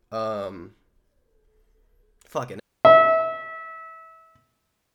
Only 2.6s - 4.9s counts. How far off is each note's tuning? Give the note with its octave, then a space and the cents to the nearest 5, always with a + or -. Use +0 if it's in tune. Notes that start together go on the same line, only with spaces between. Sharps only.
E5 -25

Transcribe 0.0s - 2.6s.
Um, fuck it.